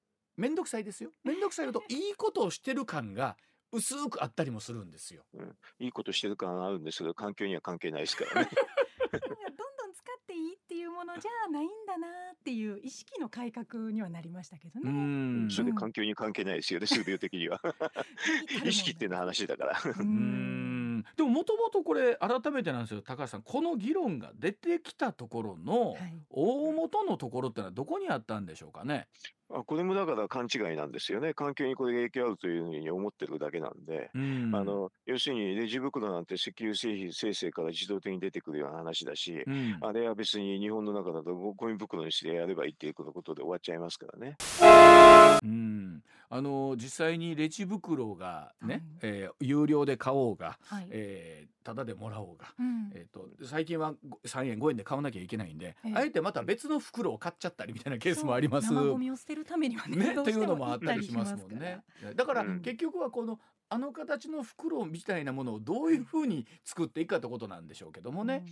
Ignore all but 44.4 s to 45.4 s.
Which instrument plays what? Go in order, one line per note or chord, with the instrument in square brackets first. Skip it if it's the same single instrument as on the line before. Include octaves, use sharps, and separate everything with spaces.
[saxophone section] D3 G#3 E5 [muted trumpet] F4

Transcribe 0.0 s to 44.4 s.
面倒、はい、くさいですよ。面倒くさいのと いいことをしてる感が薄くあったりもするんですよ。うん、いいことしてる感あるんですけど、環境には関係ないですからね。いいっていうものじゃないんだなっていう意識の改革にはなりましたけどね。うんそれ環境に関係ないですよね、数秒的には。意識っていうの話だから。うんでももともとこれ改めてなんですよ高橋さんこの議論が出てきたところの大元のところってのはどこにあったんでしょうかね？あこれもだから勘違いなんですよね、環境にこれが影響あるというふうに思ってるだけなんで、うん、あの要するにレジ袋なんて石油製品生成から自動的に出てくるような話だし、うん、あれは別に日本の中だとゴミ袋にしてやればいいっていうことで終わっちゃいますからね。